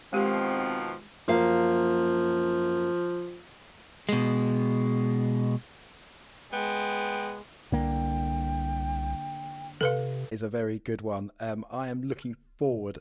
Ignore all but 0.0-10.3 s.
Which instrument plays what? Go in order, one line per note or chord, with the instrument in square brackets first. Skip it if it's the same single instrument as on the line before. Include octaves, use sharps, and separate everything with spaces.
[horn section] B2 D#3 F3 [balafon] G#3 G4 [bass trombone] C4
[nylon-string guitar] F#2 A#3 F5 [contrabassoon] F3
[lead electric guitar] B2 G#3
[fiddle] G#3 [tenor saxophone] B3 [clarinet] G5
[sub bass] C2 [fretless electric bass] D3 A#3 [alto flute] G5
[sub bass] C3 [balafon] A4 B4 F5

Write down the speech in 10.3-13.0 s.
is a very good one. Um, I am looking forward